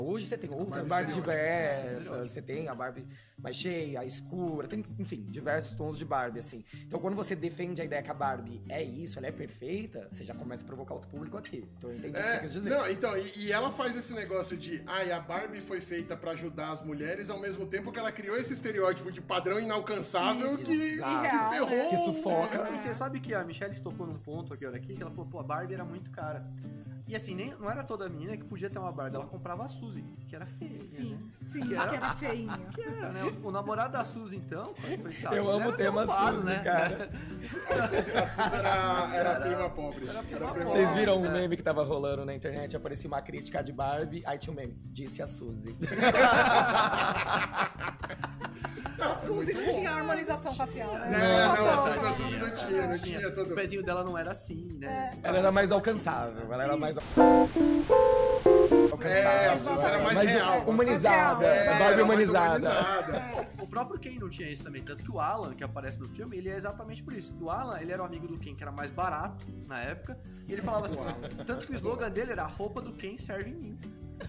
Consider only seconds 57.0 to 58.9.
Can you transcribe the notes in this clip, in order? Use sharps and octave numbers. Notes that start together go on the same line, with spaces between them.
C4 D#4 B4 C5 F5 A5
D4 E4
A4 B4 C5 A5
F4 F#4 G#4 C5
D4 E4 F4 A#4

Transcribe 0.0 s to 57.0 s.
Hoje você tem outras Barbie Barbies diversas, você tem a Barbie mais cheia, a escura, tem, enfim, diversos tons de Barbie, assim. Então quando você defende a ideia que a Barbie é isso, ela é perfeita, você já começa a provocar outro público aqui. Então eu entendi o que você É, quis dizer. não, então, e, e ela faz esse negócio de, ai, a Barbie foi feita pra ajudar as mulheres, ao mesmo tempo que ela criou esse estereótipo de padrão inalcançável Isso, que, que ferrou. né? Que sufoca. E você sabe que a Michelle tocou num ponto aqui, olha aqui, que ela falou, pô, a Barbie era muito cara. E assim, nem, não era toda menina que podia ter uma Barbie, ela comprava a Suzy, que era feia. Sim, Né? sim, que era feinha. Que era, né? O, o namorado da Suzy, então, coitado, Eu amo era o tema Suzy, cara. A Suzy, a Suzy era, era a prima pobre. Era prima Vocês pobre. viram um meme que tava rolando na internet? Aparecia uma crítica de Barbie, aí tinha um meme. Disse a Suzy. A Suzy não tinha harmonização facial, né? É, não, a Suzy, a Suzy não tinha, não tinha todo... O pezinho dela não era assim, né? Ela era mais alcançável, ela era mais Isso.